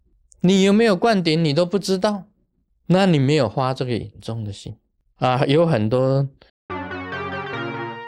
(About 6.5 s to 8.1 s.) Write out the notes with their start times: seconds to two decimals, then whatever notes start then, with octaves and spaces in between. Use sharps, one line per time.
6.70 F#2 D4
6.90 F#2 F#4
7.12 C#3 G4
7.32 C#3 G4
7.46 G4
7.53 A#2 A#4
7.74 A#2